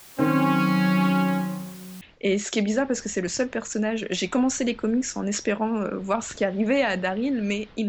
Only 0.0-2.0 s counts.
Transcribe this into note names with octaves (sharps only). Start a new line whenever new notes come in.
D#3 F#3 C4 C#4